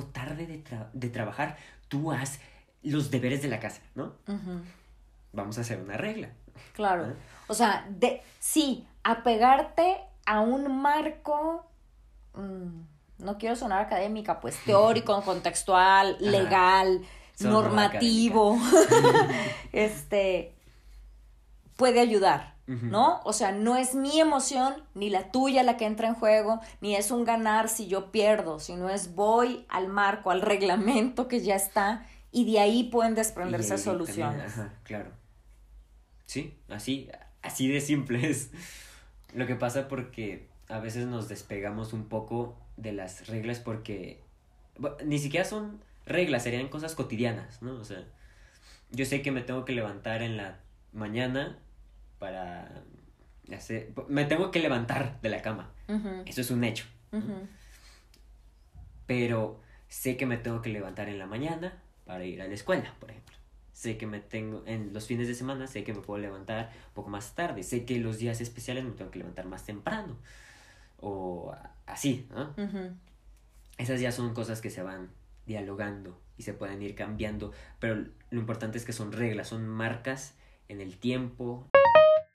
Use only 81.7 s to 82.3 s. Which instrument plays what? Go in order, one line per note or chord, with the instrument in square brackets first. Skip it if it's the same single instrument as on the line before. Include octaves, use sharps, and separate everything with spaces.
[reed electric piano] C#5
A#5
D#5